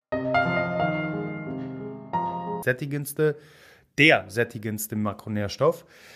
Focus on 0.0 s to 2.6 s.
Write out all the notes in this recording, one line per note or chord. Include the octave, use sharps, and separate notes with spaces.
C3 D#5
F5
F3
D#5
D#3 F5
G#3
C3
G#3
F3 A#5
G#3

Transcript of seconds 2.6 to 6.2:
sättigendste, der sättigendste Makronährstoff